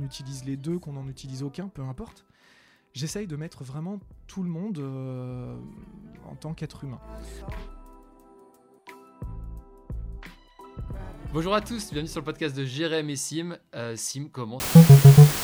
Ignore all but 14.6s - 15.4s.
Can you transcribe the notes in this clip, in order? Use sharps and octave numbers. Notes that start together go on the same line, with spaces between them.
E3
C#3
C#3
D3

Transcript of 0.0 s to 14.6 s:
utilise les deux, qu'on n'en utilise aucun, peu importe. J'essaye de mettre vraiment tout le monde euh, en tant qu'être humain. Bonjour à tous, bienvenue sur le podcast de Jérém et Sim. Sim, comment